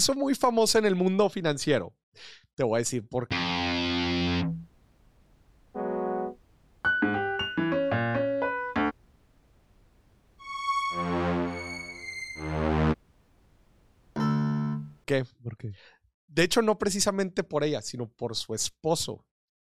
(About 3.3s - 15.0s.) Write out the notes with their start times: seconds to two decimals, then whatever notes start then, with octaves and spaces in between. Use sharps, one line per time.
3.32 F2
5.75 F#3 G#3 B3 F#4
6.85 F#6
7.02 G#2
7.14 G4
7.39 F7
7.57 E3
7.72 C#4
7.91 A#2
8.15 C#4
8.42 B4
8.76 D2
10.38 C#6
10.89 F2
11.43 C#7
11.89 C7
12.34 D#2
14.16 D2 A4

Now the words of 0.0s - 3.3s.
hizo muy famosa en el mundo financiero. Te voy a decir por